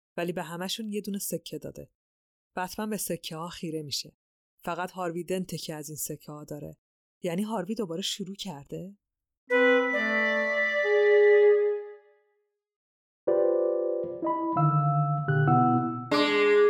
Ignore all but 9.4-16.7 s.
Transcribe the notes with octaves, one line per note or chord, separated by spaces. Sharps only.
C4 B4 B6
A3 D5
G#4
F4 G4 B4 C5 D5
E4 D#5 B5
D3 D#3 F5 E6
A#2 D3 G4 F#6
B2 B3 E4 F#5 E6
G#3 D4 D6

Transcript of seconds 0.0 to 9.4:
ولی به همشون یه دونه سکه داده. بتمن به سکه ها خیره میشه. فقط هاروی دنته که از این سکه ها داره. یعنی هاروی دوباره شروع کرده؟